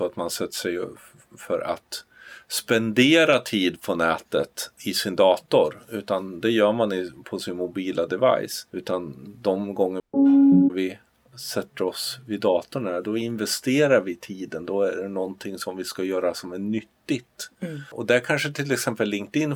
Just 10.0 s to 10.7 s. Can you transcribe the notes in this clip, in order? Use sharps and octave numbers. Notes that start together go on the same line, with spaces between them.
C#4
F#3